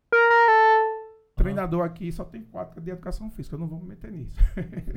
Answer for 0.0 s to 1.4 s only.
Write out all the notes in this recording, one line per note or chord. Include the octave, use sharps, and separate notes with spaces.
A#4
A#4
A4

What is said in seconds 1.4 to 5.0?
treinador aqui, só tem quatro de educação física. Eu não vou me meter nisso.